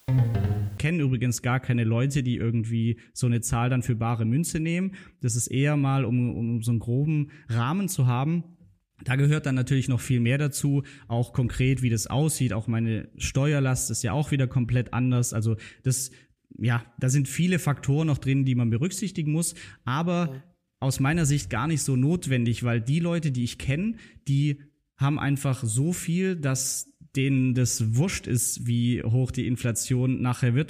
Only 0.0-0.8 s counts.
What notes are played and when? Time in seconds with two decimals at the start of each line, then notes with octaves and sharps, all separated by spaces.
0.08 C3
0.18 A#2
0.35 G2
0.44 G#2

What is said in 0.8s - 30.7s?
kenne übrigens gar keine Leute, die irgendwie so eine Zahl dann für bare Münze nehmen. Das ist eher mal, um, um so einen groben Rahmen zu haben. Da gehört dann natürlich noch viel mehr dazu, auch konkret, wie das aussieht. Auch meine Steuerlast ist ja auch wieder komplett anders. Also das ja, da sind viele Faktoren noch drin, die man berücksichtigen muss, aber aus meiner Sicht gar nicht so notwendig, weil die Leute, die ich kenne, die haben einfach so viel, dass denen das wurscht ist, wie hoch die Inflation nachher wird,